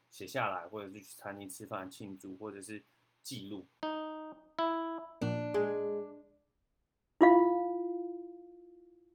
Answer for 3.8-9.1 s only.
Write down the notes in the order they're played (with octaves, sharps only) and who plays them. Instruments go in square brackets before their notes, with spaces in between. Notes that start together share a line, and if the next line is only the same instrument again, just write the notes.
[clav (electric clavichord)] D#4
E4
[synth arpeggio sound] A#2 F3 A#3 [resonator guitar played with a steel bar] D4
[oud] G#3
[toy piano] E4 F4 F5